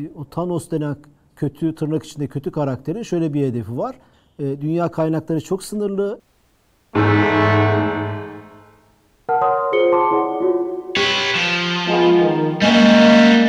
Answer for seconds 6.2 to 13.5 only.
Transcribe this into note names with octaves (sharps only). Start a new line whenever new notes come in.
E2 G#2 A3
A#4 F#5 A5 F6
C#5 F#5 C6 D#6
F4 G#4 C5 C#7 G7
A5 C6 D6
E4 G#4 C#5 D5 F#5
F4 F#4 C#5
G4 B4 C#5
F3
G#3 B3 F4
D#3
G3 G#3 A#3 C#4 F#4 D#5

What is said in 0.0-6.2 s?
o Thanos denen kötü tırnak içinde kötü karakterin şöyle bir hedefi var. Ee, dünya kaynakları çok sınırlı.